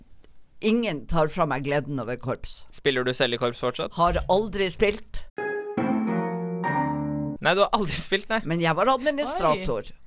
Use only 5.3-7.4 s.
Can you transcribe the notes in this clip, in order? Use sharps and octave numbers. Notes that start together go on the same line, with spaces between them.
G#4
A3 C4 E4 A4 C5 G5
F3 F#3 A#4
D2 D3 C4 D5 G5 A#5